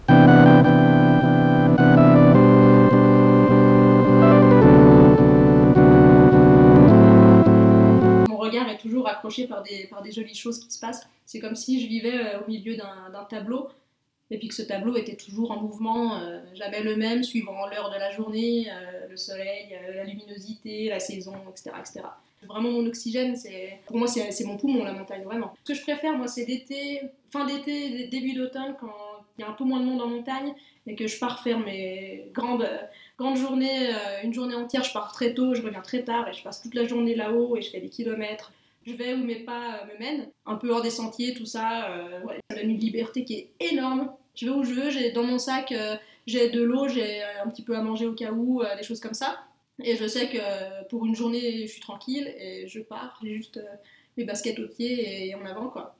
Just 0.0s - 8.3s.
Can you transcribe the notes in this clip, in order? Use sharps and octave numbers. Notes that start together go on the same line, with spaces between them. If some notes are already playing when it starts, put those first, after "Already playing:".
C3 E3 B3 D4 G5
F#5
G5
C3 E3 B3 D4 G5
C3 E3 B3 D4
C3 E3 B3 D4 F#5
E5
D5
B2 G3 D4 C5
B2 G3 D4
B2 G3 D4
B2 G3 D4
E5
D5
C5
B4
D2 C3 F#3 B3 D4 A4
D2 C3 F#3 B3 D4
D2 C3 F#3 B3 D4 F#4
D2 C3 F#3 B3 D4
D4
A2 F#3 C4 E4
A2 F#3 C4
A2 F#3 C4 F#4